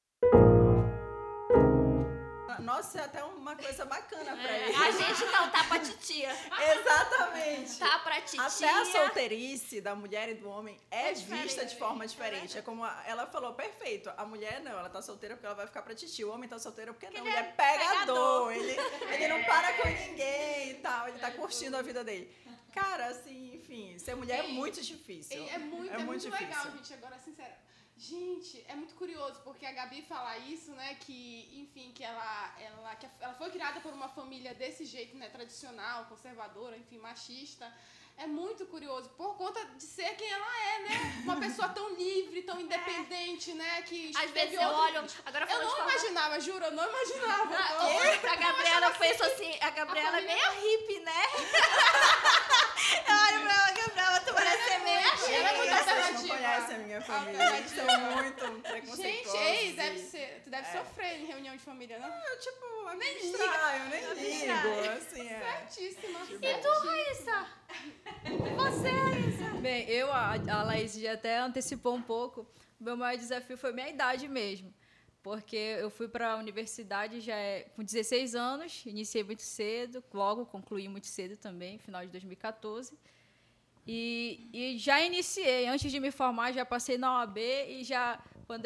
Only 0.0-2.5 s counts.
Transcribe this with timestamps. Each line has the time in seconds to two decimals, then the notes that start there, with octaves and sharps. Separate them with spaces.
0.23 B4
0.32 A#1 G#2 F3 A#3 G#4 A#4
1.50 B4
1.54 C#2 C3 D#3 G#4 A#4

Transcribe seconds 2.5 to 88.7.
Nossa, é até uma coisa bacana pra é, ele. A gente não tá pra titia. Exatamente. Tá pra titia. Até a solteirice da mulher e do homem é, é vista de forma diferente. É como ela falou, perfeito. A mulher não, ela tá solteira porque ela vai ficar pra titia. O homem tá solteiro porque, porque não, ele é pegador. pegador. Ele, ele não para com ninguém e tal. Ele tá curtindo a vida dele. Cara, assim, enfim, ser mulher é, é muito difícil. É, é muito, é, é muito, muito legal, gente. Agora, sincera. Gente, é muito curioso, porque a Gabi fala isso, né? Que, enfim, que ela, ela, que ela foi criada por uma família desse jeito, né? Tradicional, conservadora, enfim, machista é muito curioso, por conta de ser quem ela é, né? Uma pessoa tão livre, tão independente, é. né? Que Às vezes eu outro... olho. Agora eu não imaginava, juro, eu não imaginava. Ah, eu olho pra Gabriela, eu penso assim, a Gabriela a é meio hippie, né? eu olho pra ela, Gabriela, tu parece ser meio é muito alternativa. conhece a minha família. Eles são muito preconceituosos. Gente, ei, deve ser, tu deve sofrer em reunião de família, não? Eu, tipo, administrar, eu nem ligo, assim, é. Certíssima. E tu, Raíssa? Você, Raíssa? Bem, eu, a, a Laís já até antecipou um pouco. O meu maior desafio foi minha idade mesmo. Porque eu fui para a universidade já é, com 16 anos, iniciei muito cedo, logo concluí muito cedo também, final de 2014. E, e já iniciei, antes de me formar, já passei na OAB e já, quando